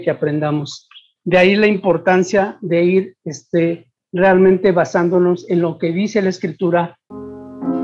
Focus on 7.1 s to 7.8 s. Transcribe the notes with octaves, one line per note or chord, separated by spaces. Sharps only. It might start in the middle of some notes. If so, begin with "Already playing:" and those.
Already playing: F2 C3 G#3 C4
C#3 F3 C4 E4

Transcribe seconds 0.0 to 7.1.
que aprendamos. De ahí la importancia de ir este, realmente basándonos en lo que dice la Escritura